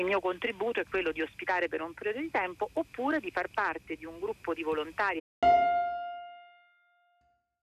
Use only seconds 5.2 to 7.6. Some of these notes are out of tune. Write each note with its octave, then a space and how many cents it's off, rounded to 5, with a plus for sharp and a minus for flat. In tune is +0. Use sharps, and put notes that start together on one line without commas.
F5 +5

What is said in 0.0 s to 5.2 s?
mio contributo è quello di ospitare per un periodo di tempo oppure di far parte di un gruppo di volontari